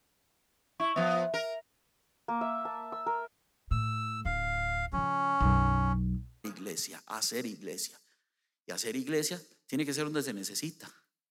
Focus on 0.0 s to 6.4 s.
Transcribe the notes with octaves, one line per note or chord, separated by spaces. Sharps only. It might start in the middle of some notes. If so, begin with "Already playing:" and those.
E4 C#6
F3 B3 E5
A#4
A#3
E5
A5
E6
A#4
A2 E6
D1 F5
C#3 F3 C#4
B1 F#2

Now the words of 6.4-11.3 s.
iglesia, a hacer iglesia. Y hacer iglesia tiene que ser donde se necesita,